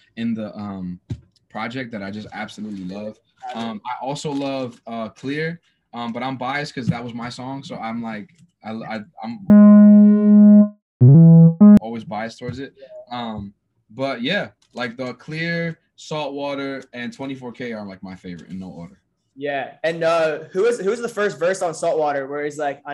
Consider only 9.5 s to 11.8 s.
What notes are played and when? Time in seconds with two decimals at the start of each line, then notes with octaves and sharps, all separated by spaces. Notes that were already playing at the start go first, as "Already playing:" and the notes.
Already playing: G#3
11.01 B2
11.08 C#3
11.14 E3
11.61 G#3